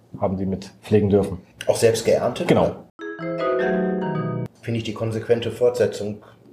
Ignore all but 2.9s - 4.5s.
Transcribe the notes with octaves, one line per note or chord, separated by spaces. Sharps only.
E4 G#4
E3 E4 C5
D#4 F#4 B4 C5 D#5 E5
F#3 A3 G4 G#4 E5 F#5
D#3 E3 A#5
B2 E3 D#4